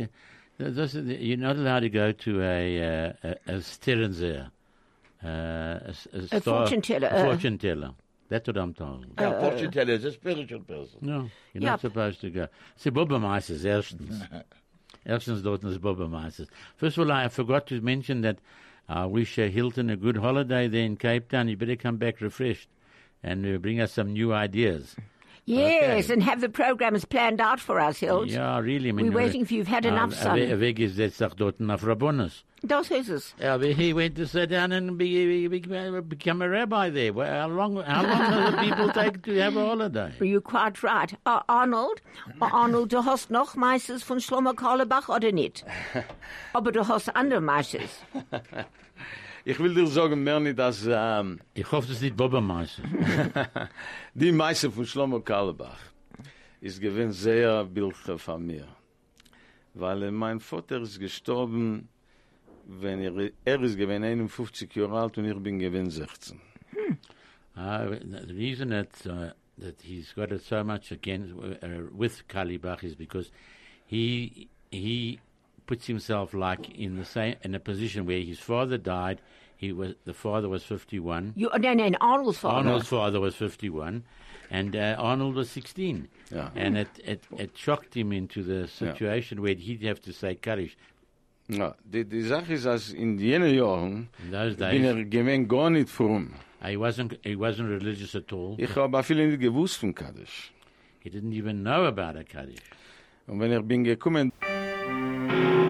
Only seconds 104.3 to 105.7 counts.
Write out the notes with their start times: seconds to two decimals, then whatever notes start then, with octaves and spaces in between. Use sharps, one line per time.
104.42 G3 G4 D5
104.83 C3
105.30 C#3 E3 G#3 A#3 C#4 F#4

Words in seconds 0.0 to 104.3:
uh, this you're not allowed to go to a, uh, a, a Sterrenseher, uh, a, s- a, star- fortune teller, a uh, fortune teller. That's what I'm told. yeah, fortune teller is a spiritual person. No, you're Ja. not supposed to go. See, Bubbermeisters, erstens. erstens dort ist Bubbermeisters. First of all, I forgot to mention that I wish uh, Hilton a good holiday there in Cape Town. You better come back refreshed and uh, bring us some new ideas. Yes, Okay. and have the programs planned out for us, Hild. Ja, really. I mean, We're waiting for you. You've had enough uh, sun. A weg ist jetzt auch dort nach Rabonus. Das ist es. Yeah, he went to sit down and be, be, be, become a rabbi there. How long? How long does the people take to have a holiday? You're quite right. Uh, Arnold, Arnold, du hast noch Meisters von Schlomo Carlebach oder nicht? Aber du hast andere Meisters. Ich will dir sagen, mehr nicht, dass ähm, Ich hoffe, das ist nicht Bobbermeister. die Meister von Shlomo Karlebach ist gewinn sehr Bilder von mir. Weil mein Vater ist gestorben, wenn er, er ist gewinn 51 Jahre alt und ich bin gewinn 16. Uh, the reason that uh, that he's got it so much against uh, with Kalibach is because he he puts himself like in the same in a position where his father died. He was the father was fifty one. You, no, no, no, Arnold's father. Arnold's father was 51, and uh, Arnold was 16. Yeah. And it, it, it shocked him into the situation where he'd have to say Kaddish. Ja, die, die Sache ist, dass in jenen Jahren In those bin days, er gewinn gar nicht fromm. he wasn't he wasn't religious at all. Ich habe auch viele nicht gewusst von Kaddish. He didn't even know about a Kaddish. Und wenn ich bin gekommen